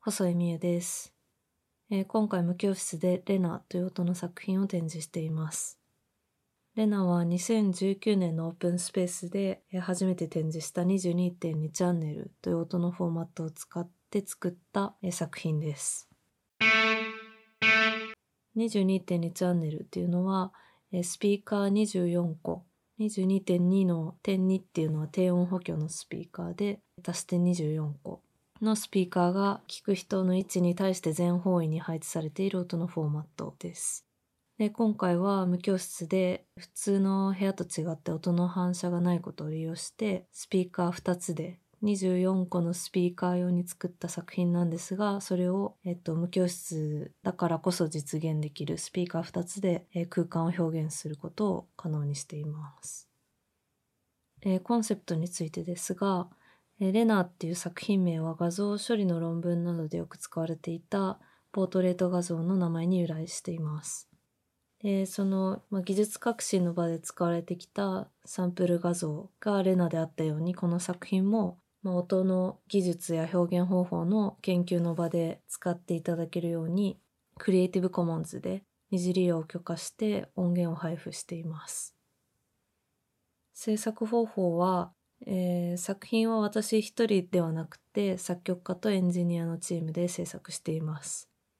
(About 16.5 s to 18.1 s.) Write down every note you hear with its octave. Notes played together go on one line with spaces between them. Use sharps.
A3
A3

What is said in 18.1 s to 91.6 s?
22.2チャンネルっていうのは スピーカー24個 22.2の点2っていうのは低音補強のスピーカーで足して24個 のスピーカーが聞く人の位置に対して全方位に配置されている音のフォーマットです。で今回は無教室で普通の部屋と違って音の反射がないことを利用してスピーカー2つで24個のスピーカー用に作った作品なんですが、それを、えっと、無教室だからこそ実現できるスピーカー2つで、えー、空間を表現することを可能にしています。えー、コンセプトについてですが、えー、レナーっていう作品名は画像処理の論文などでよく使われていたポートレート画像の名前に由来しています。で、その、まあ、技術革新の場で使われてきたサンプル画像がレナであったように、この作品も、まあ、音の技術や表現方法の研究の場で使っていただけるように、クリエイティブコモンズで二次利用を許可して音源を配布しています。制作方法は、えー、作品は私一人ではなくて作曲家とエンジニアのチームで制作しています。